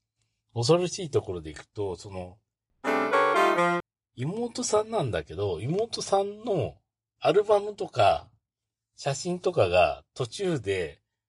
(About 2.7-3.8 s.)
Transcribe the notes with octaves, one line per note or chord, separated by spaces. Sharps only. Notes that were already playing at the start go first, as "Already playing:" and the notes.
C#3 G3 A3 C4 D4
D3 G4 A#4 B4 C#5
G3 A3 D#4 F4
F3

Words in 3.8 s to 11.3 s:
妹さんなんだけど、妹さんのアルバムとか、写真とかが途中で、